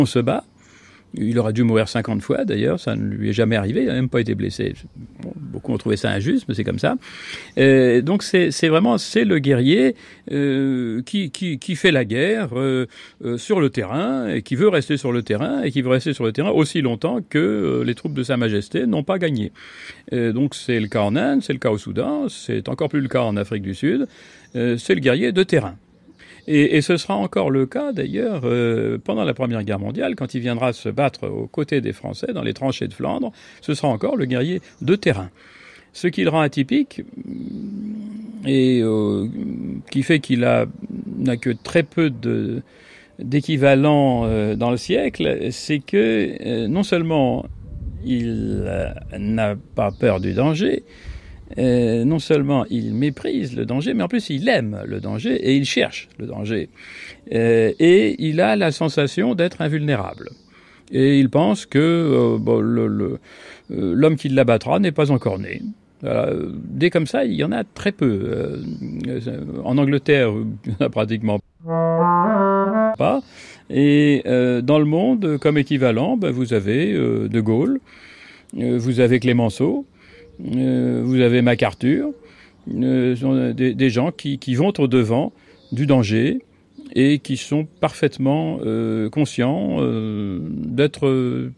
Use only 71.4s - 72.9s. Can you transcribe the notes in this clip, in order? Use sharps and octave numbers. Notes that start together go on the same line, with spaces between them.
E3
F3
A3
G3
G3
A3